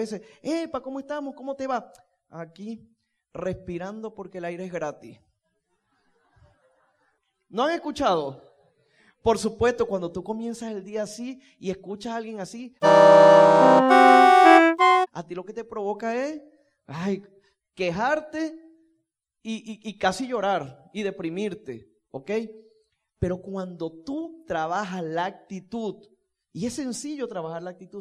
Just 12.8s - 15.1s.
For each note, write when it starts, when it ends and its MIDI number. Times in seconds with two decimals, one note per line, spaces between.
12.83 13.79 52
12.83 13.79 55
12.83 13.79 63
12.83 13.48 74
13.61 14.25 60
13.90 14.57 66
13.90 14.57 67
13.90 14.57 78
14.45 14.70 64
14.80 15.03 66
14.80 14.96 84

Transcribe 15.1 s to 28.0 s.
a ti lo que te provoca es, ay, quejarte y, y casi llorar y deprimirte, ¿ok? Pero cuando tú trabajas la actitud, y es sencillo trabajar la actitud,